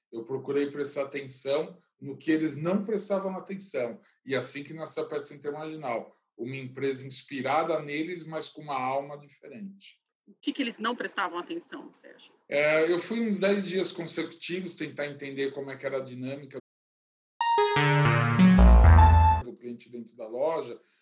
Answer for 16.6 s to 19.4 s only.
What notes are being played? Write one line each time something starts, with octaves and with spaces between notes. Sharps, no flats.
A#5
G#4
D3
A#2
F#3
A#1
E2
A5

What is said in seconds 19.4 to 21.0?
do cliente dentro da loja.